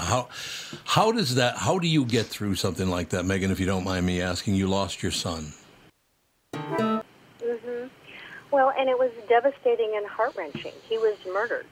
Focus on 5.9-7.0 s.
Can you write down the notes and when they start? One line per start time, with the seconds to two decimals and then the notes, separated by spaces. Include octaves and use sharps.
6.53 D3 D#3
6.67 E4 G4 A4
6.78 A3 D#5 E6